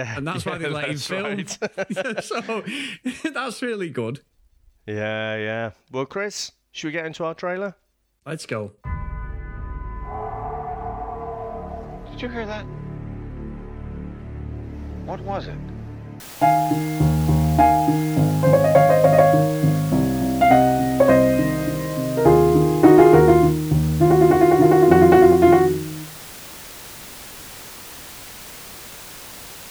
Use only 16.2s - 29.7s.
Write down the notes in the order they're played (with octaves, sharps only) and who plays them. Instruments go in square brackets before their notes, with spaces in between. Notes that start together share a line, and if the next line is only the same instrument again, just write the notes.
[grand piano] D#3 F5 G#5
D#3
D#2
D#2
D#3 F5 G#5
D#3
G#1
G#1 C5
C#5
D#5
G#1 C#5 F5
C5 D#5
G#1 C#5 F5
D#5
C#5 F5
D#3
G#1
C2
C2
F5
C3 D#5 F#5
C3
C#5
C2 C5 D#5
D#3
D#3
C3
A#4
D#2 F4 G#4
D#3
D#3 D#4 F#4
F4 G#4
D#2 F#4 A#4
F4
D#3
D#2
D#2 F4
F#4
F4
D#3 F#4
F4
F#4
D#3 F4
F#4
F4
F2 F#4
F4
F#4
F2 F4
F#4
D#3 F4
F#4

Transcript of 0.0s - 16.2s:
Yeah, and that's why they let him film. so that's really good. Yeah, yeah. Well, Chris, should we get into our trailer? Let's go. Did you hear that? What was it?